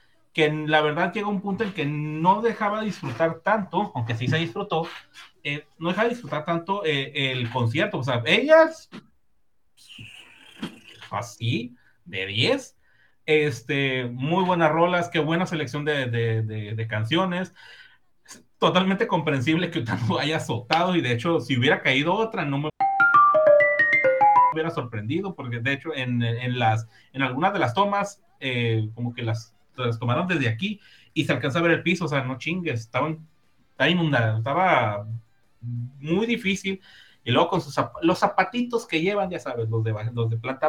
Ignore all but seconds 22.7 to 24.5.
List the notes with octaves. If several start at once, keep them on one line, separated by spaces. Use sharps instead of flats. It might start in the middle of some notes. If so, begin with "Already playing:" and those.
G5
F6
D6
D#5
D5
B6
A#6
C7
C5
G#5
B5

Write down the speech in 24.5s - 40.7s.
hubiera sorprendido porque de hecho en, en las en algunas de las tomas eh, como que las, las, tomaron desde aquí y se alcanza a ver el piso, o sea, no chingues, estaban estaba inundada, estaba muy difícil y luego con sus los zapatitos que llevan, ya sabes, los de, los de planta